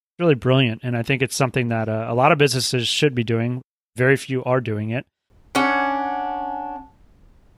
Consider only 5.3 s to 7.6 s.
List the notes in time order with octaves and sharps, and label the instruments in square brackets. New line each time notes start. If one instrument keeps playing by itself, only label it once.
[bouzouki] C#4 D4 F#5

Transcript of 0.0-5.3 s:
really brilliant, and I think it's something that uh, a lot of businesses should be doing very few are doing it.